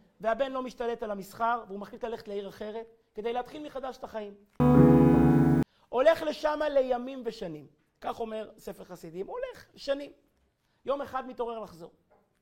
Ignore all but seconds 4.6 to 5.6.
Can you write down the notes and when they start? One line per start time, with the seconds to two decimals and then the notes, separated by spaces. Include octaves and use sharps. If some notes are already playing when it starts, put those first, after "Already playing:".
Already playing: D2 B3
4.74 C#3 E3
5.14 D2